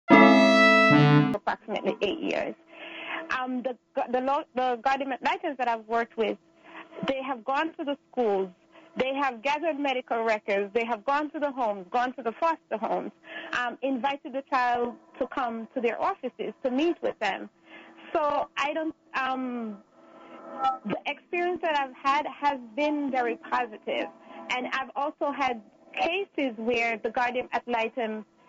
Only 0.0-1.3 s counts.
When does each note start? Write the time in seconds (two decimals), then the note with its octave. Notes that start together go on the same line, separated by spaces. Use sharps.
0.10 G#3 C4 C#4 E4 A4 E5
0.90 D3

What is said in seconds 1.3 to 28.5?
approximately eight years. Um, the, the, law, the guardian ad litem that I've worked with, they have gone to the schools, they have gathered medical records, they have gone to the homes, gone to the foster homes, um, invited the child to come to their offices to meet with them. So I don't, um, the experience that I've had has been very positive. And I've also had cases where the guardian ad litem